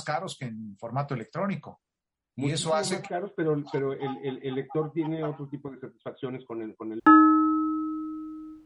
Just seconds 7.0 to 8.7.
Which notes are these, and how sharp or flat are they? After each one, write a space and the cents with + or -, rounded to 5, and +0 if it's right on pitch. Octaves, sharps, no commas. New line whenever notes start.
D#4 +0 E6 -35